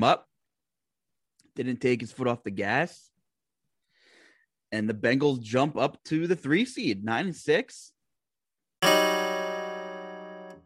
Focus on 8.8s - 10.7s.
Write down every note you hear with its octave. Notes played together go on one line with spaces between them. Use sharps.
F#3 G3 D#4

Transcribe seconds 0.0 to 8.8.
up, didn't take his foot off the gas. And the Bengals jump up to the three seed, nine and six.